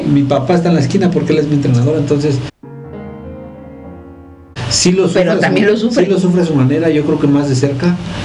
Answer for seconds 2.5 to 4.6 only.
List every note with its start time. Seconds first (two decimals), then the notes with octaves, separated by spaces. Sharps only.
2.63 C#3 A#3
2.84 D#2
2.93 G#3
3.04 D#2
3.23 D#2 C4
3.44 D#2
3.54 C#4
3.63 D#2
3.84 F2 C#4